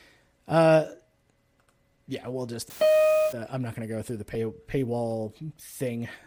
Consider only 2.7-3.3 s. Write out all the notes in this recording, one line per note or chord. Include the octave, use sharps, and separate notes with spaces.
D#5